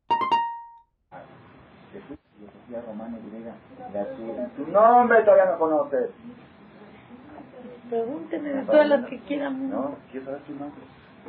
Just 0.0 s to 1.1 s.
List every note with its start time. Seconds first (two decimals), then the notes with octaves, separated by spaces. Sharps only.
0.11 A#5
0.21 C6
0.32 A#5